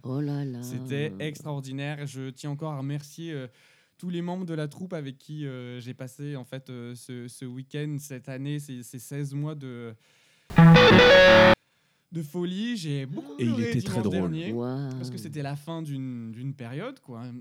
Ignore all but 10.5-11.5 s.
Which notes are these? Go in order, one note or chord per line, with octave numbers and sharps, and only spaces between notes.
E3
A2 B4
A4
F#3
B4
F#3 C#5
A2